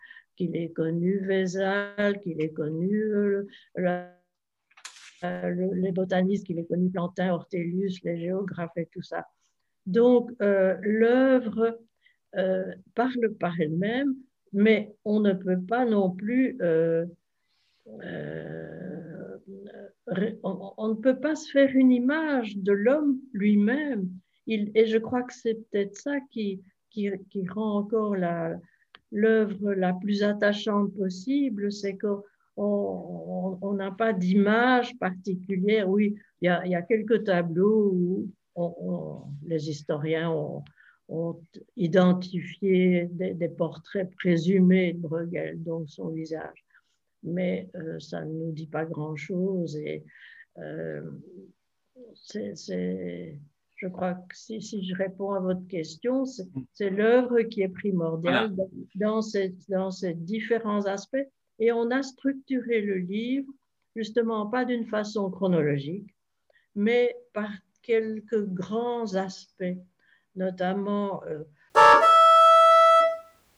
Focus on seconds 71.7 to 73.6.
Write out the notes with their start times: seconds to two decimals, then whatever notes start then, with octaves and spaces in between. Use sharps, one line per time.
71.76 A4 A#4 C#5 D5
72.02 E5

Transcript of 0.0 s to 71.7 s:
qu'il ait connu Vézal, qu'il ait connu euh, euh, les botanistes qu'il ait connus, Plantin, Ortelius, les géographes et tout ça. Donc, euh, l'œuvre euh, parle par elle-même, mais on ne peut pas non plus, on, ne peut pas se faire une image de l'homme lui-même. Et je crois que c'est peut-être ça qui, qui, qui, rend encore l'œuvre la, plus attachante possible, c'est que on n'a pas d'image particulière. Oui, il y a, quelques tableaux où les historiens ont, identifié des, portraits présumés de Bruegel, donc son visage. Mais euh, ça ne nous dit pas grand-chose. Et euh, je crois que si, je réponds à votre question, c'est l'œuvre qui est primordiale dans, dans ces différents aspects. Et on a structuré le livre, justement, pas d'une façon chronologique, mais par quelques grands aspects, notamment, euh,